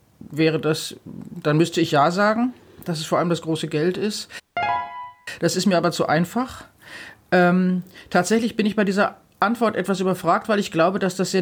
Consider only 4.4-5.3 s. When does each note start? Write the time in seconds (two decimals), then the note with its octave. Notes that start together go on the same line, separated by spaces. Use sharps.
4.57 F5
4.63 G#5
4.69 B5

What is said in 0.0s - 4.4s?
wäre das, dann müsste ich ja sagen, dass es vor allem das große Geld ist.